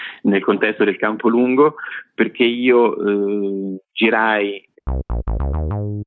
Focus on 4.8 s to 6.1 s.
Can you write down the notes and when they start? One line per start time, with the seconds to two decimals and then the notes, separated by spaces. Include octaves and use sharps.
4.87 C2
5.10 A#1
5.27 A1
5.40 C#2
5.53 D#2
5.71 G#2